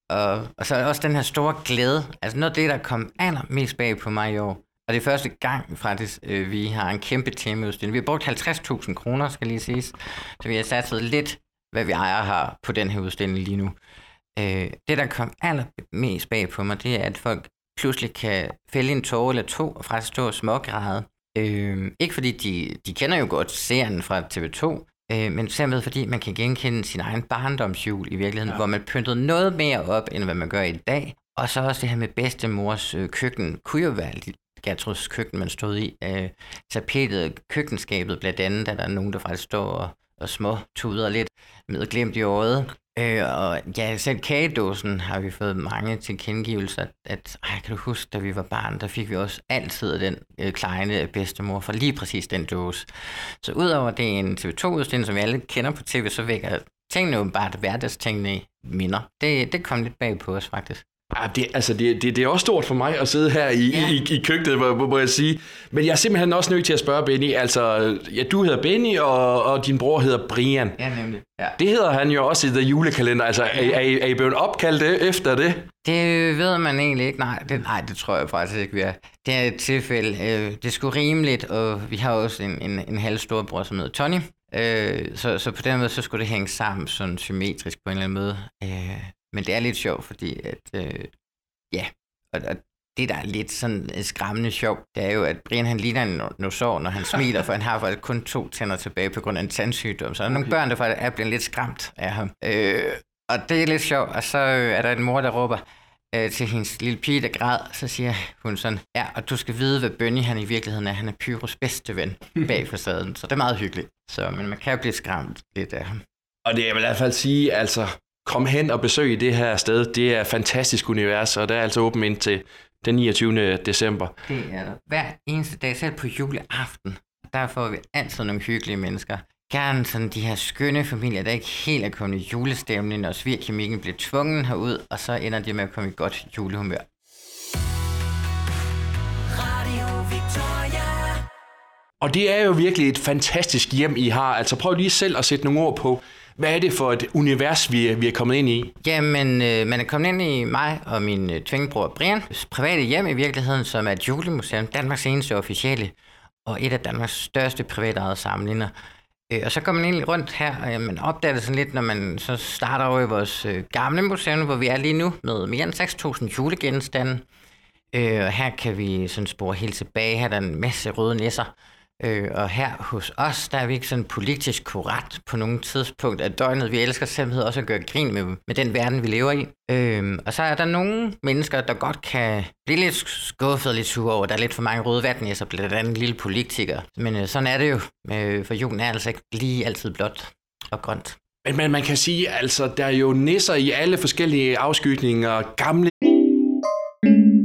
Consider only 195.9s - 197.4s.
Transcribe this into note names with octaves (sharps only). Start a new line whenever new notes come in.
C4 D4 E4 G4
D5 D#5 C6
G#3 A3 C#4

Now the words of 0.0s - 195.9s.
Og, og så også den her store glæde. Altså noget af det, der kom allermest bag på mig i år. Og det er første gang faktisk, øh, vi har en kæmpe temaudstilling. Vi har brugt 50.000 kroner, skal lige siges. Så vi har satset lidt, hvad vi ejer har på den her udstilling lige nu. Øh, det, der kom allermest bag på mig, det er, at folk pludselig kan fælde en tårer eller to og faktisk stå og smågræde. Øh, ikke fordi de, de kender jo godt serien fra TV2, øh, men simpelthen fordi man kan genkende sin egen barndomsjul i virkeligheden, ja. hvor man pyntede noget mere op, end hvad man gør i dag. Og så også det her med bedstemors øh, køkken, kunne jo være Gertruds køkken, man stod i. Øh, tapetet, køkkenskabet blandt andet, der er nogen, der faktisk står og, og små tuder lidt med glemt i øjet. Øh, og ja, selv kagedåsen har vi fået mange tilkendegivelser, at ej, kan du huske, da vi var barn, der fik vi også altid den øh, kleine øh, bedstemor for lige præcis den dåse. Så udover det er en TV2-udstilling, som vi alle kender på tv, så vækker tingene jo bare hverdagstingene minder. Det, det kom lidt bag på os faktisk. Ja, det, altså det, det, det er også stort for mig at sidde her i, ja. i, i køkkenet, må, må jeg sige. Men jeg er simpelthen også nødt til at spørge Benny. Altså, ja, du hedder Benny, og, og din bror hedder Brian. Ja, nemlig. Ja. Det hedder han jo også i The Julekalender. Altså, ja. er, er, I, er I blevet opkaldt efter det? Det ved man egentlig ikke. Nej, det, nej, det tror jeg faktisk ikke, vi er. Det er et tilfælde. Øh, det er sgu rimeligt, og vi har også en, en, en halv stor bror, som hedder Tony. Øh, så, så på den måde, så skulle det hænge sammen sådan symmetrisk på en eller anden måde. Øh, men det er lidt sjovt, fordi at, øh, ja, og, og det, der er lidt sådan skræmmende sjovt, det er jo, at Brian han ligner en nosår, når han smiler, for han har faktisk kun to tænder tilbage på grund af en tandsygdom. Så der er nogle børn, der faktisk er blevet lidt skræmt af ham. Øh, og det er lidt sjovt, og så er der en mor, der råber øh, til hendes lille pige, der græd, så siger hun sådan, ja, og du skal vide, hvad Bønny han i virkeligheden er. Han er Pyros bedste ven bag facaden, så det er meget hyggeligt. Så, men man kan jo blive skræmt lidt af ham. Og det er i hvert fald sige, altså, kom hen og besøg det her sted. Det er et fantastisk univers, og det er altså åbent indtil den 29. december. Det er der. Hver eneste dag, selv på juleaften, der får vi altid nogle hyggelige mennesker. Gerne sådan de her skønne familier, der ikke helt er kommet i julestemning, og svirkemikken bliver tvungen herud, og så ender de med at komme i godt julehumør. Og det er jo virkelig et fantastisk hjem, I har. Altså prøv lige selv at sætte nogle ord på, hvad er det for et univers, vi er, vi er kommet ind i? Jamen, øh, man er kommet ind i mig og min øh, tvingebror Brian. Private hjem i virkeligheden, som er et julemuseum, Danmarks eneste officielle, og et af Danmarks største private samlinger. Øh, og så går man egentlig rundt her, og man opdager det sådan lidt, når man så starter over i vores øh, gamle museum, hvor vi er lige nu med mere end 6.000 julegenstande. Øh, og her kan vi sådan spore helt tilbage. Her er der en masse røde nisser. Øh, og her hos os, der er vi ikke sådan politisk korrekt på nogle tidspunkt af døgnet. Vi elsker simpelthen også at gøre grin med, med den verden, vi lever i. Øh, og så er der nogle mennesker, der godt kan blive lidt skuffet lidt sure over, der er lidt for mange røde vatnæsser, blandt andet en lille politiker. Men øh, sådan er det jo, øh, for julen er altså ikke lige altid blåt og grønt. Men, men man kan sige, altså, der er jo nisser i alle forskellige afskygninger, gamle